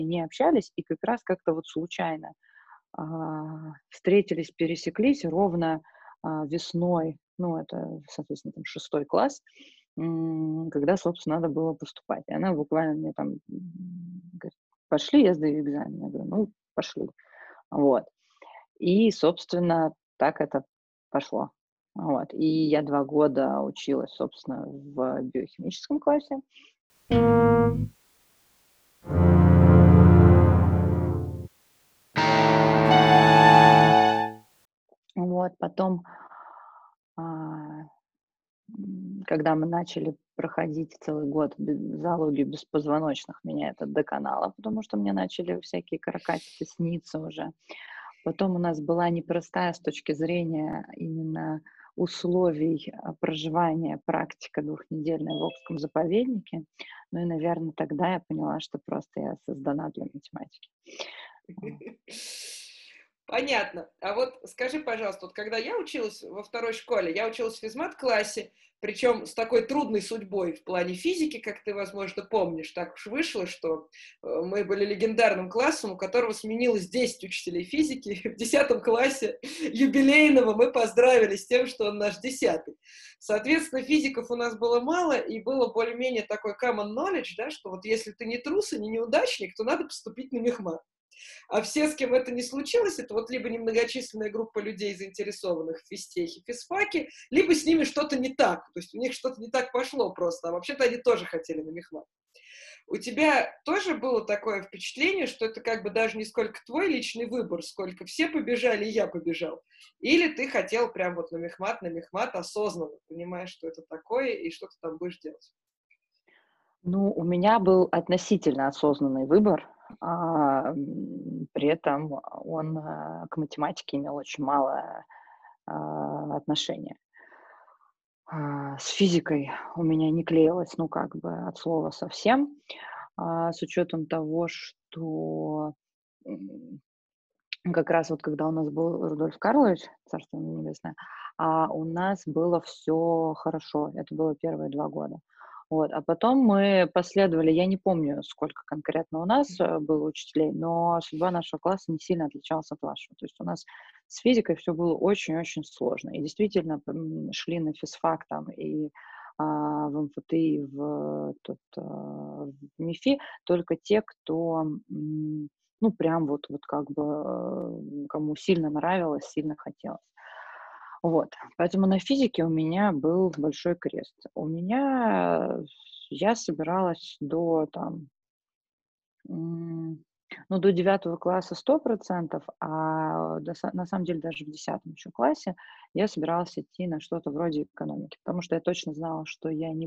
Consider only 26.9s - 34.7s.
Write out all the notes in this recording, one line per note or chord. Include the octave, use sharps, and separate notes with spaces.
G#1 A2 A#3 B3
F2 G#2 B2 D3 F3
A2 D#3 G4 A#5
F#5 G#5 A5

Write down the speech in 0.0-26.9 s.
не общались, и как раз как-то вот случайно встретились, пересеклись ровно а, весной, ну, это, соответственно, там шестой класс, когда, собственно, надо было поступать. И она буквально мне там говорит, пошли, я сдаю экзамен. Я говорю, ну, пошли. Вот. И, собственно, так это пошло. Вот. И я два года училась, собственно, в биохимическом классе.